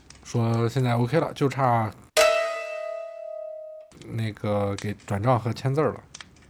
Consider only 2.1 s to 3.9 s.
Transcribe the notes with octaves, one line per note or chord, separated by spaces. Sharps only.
D#5 E5 E6